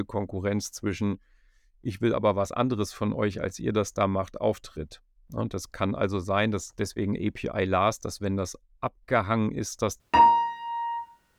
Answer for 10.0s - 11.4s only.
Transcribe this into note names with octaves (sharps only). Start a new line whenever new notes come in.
A#5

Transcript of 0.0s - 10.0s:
Konkurrenz zwischen ich will aber was anderes von euch, als ihr das da macht, auftritt. Und das kann also sein, dass deswegen API Last, dass wenn das abgehangen ist, dass